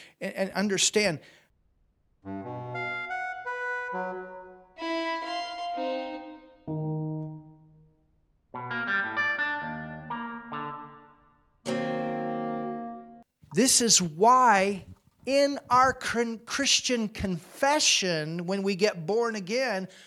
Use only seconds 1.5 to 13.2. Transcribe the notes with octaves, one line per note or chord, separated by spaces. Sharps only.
G2
B2
F5
F#5
B4
F#3
E4 B5
F5 C6
C4 D#4
D#3
B2
A#3
G3
A2
D5
D4
D#2
A#3
D3
D#3 F#3 A#3 C4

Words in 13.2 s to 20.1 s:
this is why in our Christian confession, when we get born again,